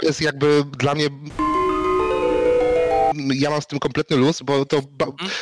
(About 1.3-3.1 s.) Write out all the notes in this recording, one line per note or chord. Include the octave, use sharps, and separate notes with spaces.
D#4 C6
F#4 C6
D#4 D#6
F#4 C6
A4 A5
C5
A4
B4
D#4 A4
D#4 B4
D#4 F#5
A4 E5
A4 G5